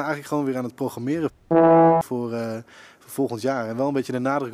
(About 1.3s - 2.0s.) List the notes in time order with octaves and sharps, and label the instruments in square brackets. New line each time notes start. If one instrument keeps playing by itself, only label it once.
[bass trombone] E3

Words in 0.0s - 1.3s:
eigenlijk gewoon weer aan het programmeren